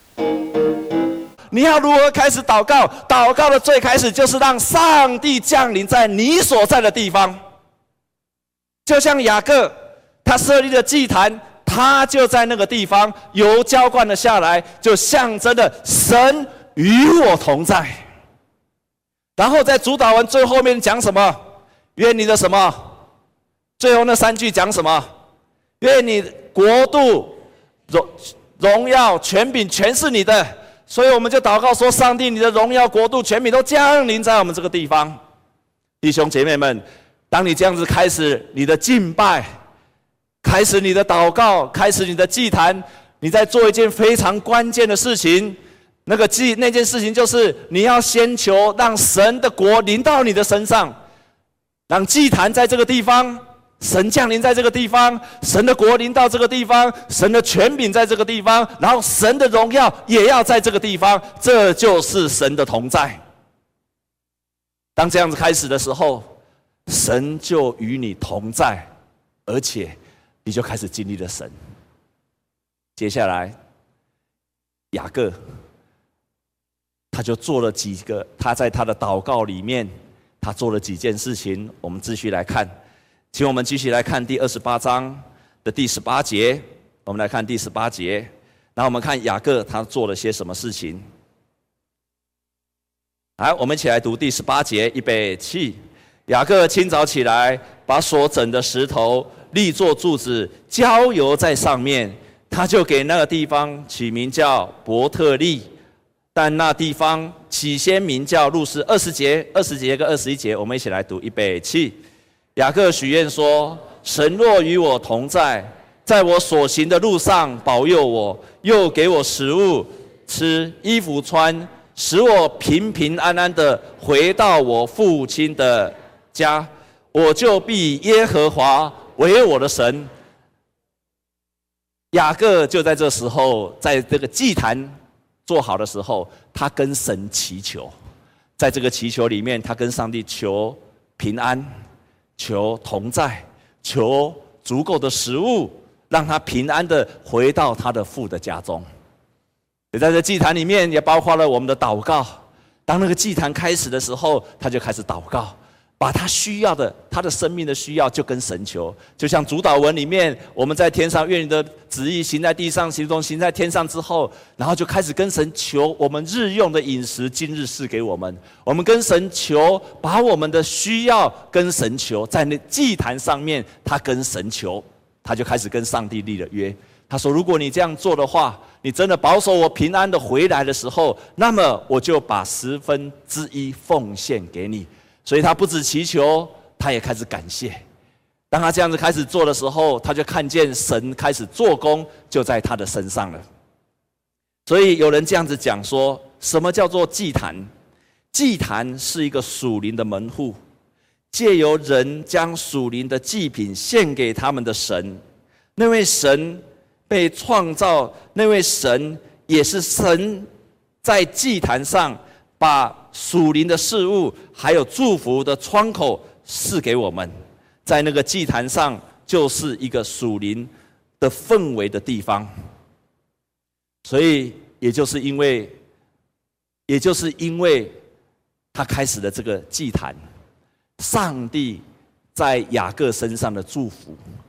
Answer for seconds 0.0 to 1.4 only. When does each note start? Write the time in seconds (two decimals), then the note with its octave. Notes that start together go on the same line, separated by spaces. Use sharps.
0.17 C3 F3 A#3 D#4 G#4
0.54 D#3 G3 A#3
0.90 E3 G#3 C4